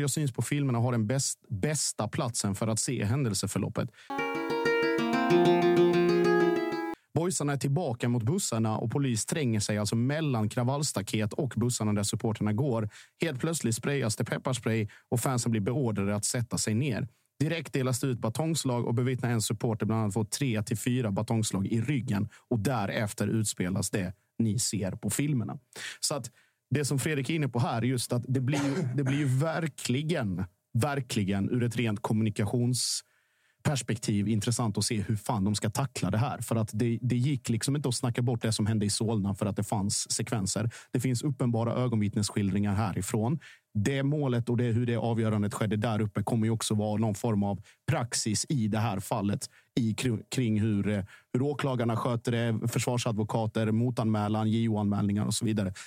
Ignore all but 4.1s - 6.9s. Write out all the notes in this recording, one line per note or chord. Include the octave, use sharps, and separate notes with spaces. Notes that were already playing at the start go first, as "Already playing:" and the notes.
Already playing: C#4 G4
A#4
E4
A#4
A#4
E4
A#3
C4
F3
F3
F3
F3
F3
G#4
G#4
E4
E5
E4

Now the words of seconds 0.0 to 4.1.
Jag syns på filmerna och har den bäst, bästa platsen för att se händelseförloppet.